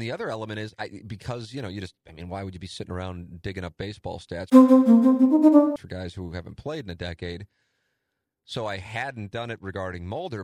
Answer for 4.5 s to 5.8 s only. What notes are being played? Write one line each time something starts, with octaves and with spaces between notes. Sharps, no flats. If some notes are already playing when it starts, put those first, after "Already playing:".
C4
C4
A#3
C4
C4
D#4
D#4
D4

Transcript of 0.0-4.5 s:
the other element is I, because you know you just I mean why would you be sitting around digging up baseball stats